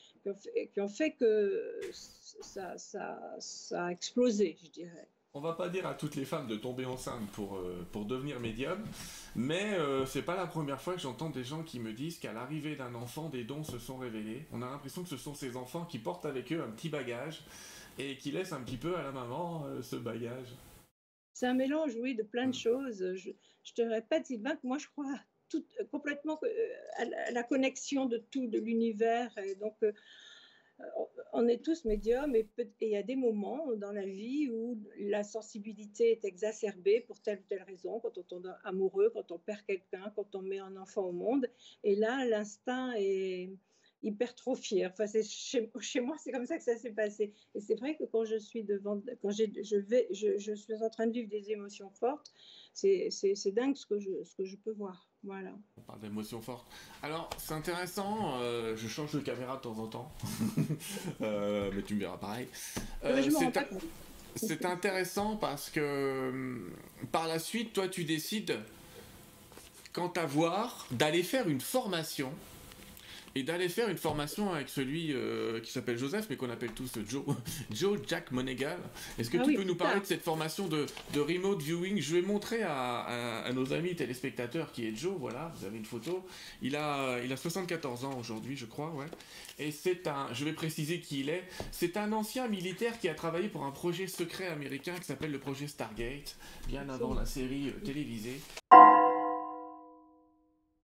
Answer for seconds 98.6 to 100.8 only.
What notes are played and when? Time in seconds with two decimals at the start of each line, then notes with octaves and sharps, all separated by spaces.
98.71 D#4 B4 F5 F#5 B5 C6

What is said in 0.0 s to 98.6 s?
qui ont, fait, que ça, a explosé, je dirais on va pas dire à toutes les femmes de tomber enceinte pour, euh, pour devenir médium, mais c'est pas la première fois que j'entends des gens qui me disent qu'à l'arrivée d'un enfant, des dons se sont révélés. On a l'impression que ce sont ces enfants qui portent avec eux un petit bagage et qui laissent un petit peu à la maman ce bagage. C'est un mélange, oui, de plein de choses. Je, te répète, Sylvain, que moi je crois tout, complètement à la connexion de tout, de l'univers. Et donc, on est tous médiums et il y a des moments dans la vie où la sensibilité est exacerbée pour telle ou telle raison, quand on tombe amoureux, quand on perd quelqu'un, quand on met un enfant au monde. Et là, l'instinct est, hypertrophié. Enfin, chez, chez, moi, c'est comme ça que ça s'est passé. Et c'est vrai que quand je suis devant, quand je, vais, je, suis en train de vivre des émotions fortes, c'est dingue ce que, je, ce que je peux voir. Voilà. On parle d'émotions fortes. Alors, c'est intéressant. Euh, je change de caméra de temps en temps, euh, mais tu me verras pareil. Euh, c'est intéressant parce que hum, par la suite, toi, tu décides, quant à voir, d'aller faire une formation et d'aller faire une formation avec celui euh, qui s'appelle Joseph, mais qu'on appelle tous Joe, Joe Jack Monegal. Est-ce que ah tu peux nous parler de cette formation de, de, remote viewing? Je vais montrer à, à, nos amis téléspectateurs qui est Joe, voilà, vous avez une photo. Il a, il a 74 ans aujourd'hui, je crois, ouais. Et c'est un, je vais préciser qui il est, c'est un ancien militaire qui a travaillé pour un projet secret américain qui s'appelle le projet Stargate, bien avant la série euh, télévisée